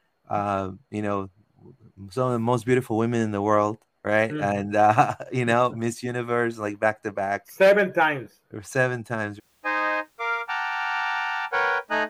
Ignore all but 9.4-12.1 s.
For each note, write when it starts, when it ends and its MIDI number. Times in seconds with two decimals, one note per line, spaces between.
9.65 9.99 63
9.65 9.99 72
9.65 9.99 75
9.65 9.99 80
10.20 10.41 70
10.20 10.41 77
10.20 10.41 86
10.49 11.45 78
10.49 11.45 79
10.49 11.45 81
10.49 11.45 82
10.49 11.45 86
10.49 11.45 89
11.52 11.78 70
11.52 11.78 71
11.52 11.78 73
11.52 11.78 78
11.52 11.78 79
11.91 12.03 57
11.91 12.03 63
11.91 12.03 75
11.91 12.03 80
11.91 12.03 82
11.91 12.03 90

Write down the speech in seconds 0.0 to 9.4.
uh, you know, some of the most beautiful women in the world right? Mm-hmm. And uh, you know, Miss Universe like back to back seven times or seven times,